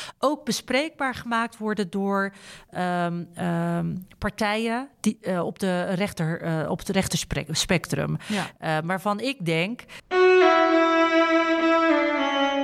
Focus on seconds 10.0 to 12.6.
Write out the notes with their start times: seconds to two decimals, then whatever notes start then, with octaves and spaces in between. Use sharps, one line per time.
10.12 F#4
10.42 E4
10.71 E4
11.60 E4
11.90 D4
12.19 C#4